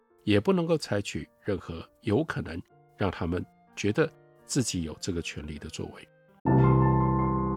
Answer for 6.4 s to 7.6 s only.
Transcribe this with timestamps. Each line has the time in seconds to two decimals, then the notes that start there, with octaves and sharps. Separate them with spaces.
6.45 C2 C3 E3 A5
6.64 C6
6.82 A5
7.00 C6
7.19 C6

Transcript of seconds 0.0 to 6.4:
也不能够采取任何有可能让他们觉得自己有这个权利的作为。